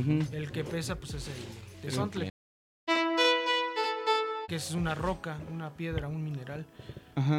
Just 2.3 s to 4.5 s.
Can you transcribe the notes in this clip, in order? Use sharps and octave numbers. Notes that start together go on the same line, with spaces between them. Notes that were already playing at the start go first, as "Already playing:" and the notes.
E4
B4
B4
A4
A4